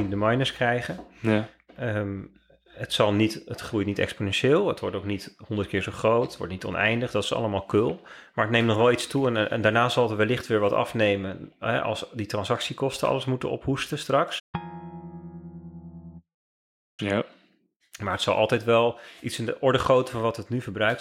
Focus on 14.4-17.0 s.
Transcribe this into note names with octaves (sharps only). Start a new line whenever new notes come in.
E2 E3 F3 F4 G#5 A#5